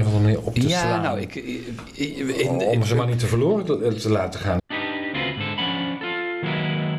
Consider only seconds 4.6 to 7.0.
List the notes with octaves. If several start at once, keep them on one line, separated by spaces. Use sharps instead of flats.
D4 D#4 G4 B4
D2 C#3 C4 F4 F#4 B4
G#2 D3 A4
F3 C#4 D4 F#5 B5
F4 A4
D#3 F#3 G#3 A#3 E4 B4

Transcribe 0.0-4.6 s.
of andere manier op te Ja, slaan. nou, ik... In, om ze maar niet te verloren te, te laten gaan.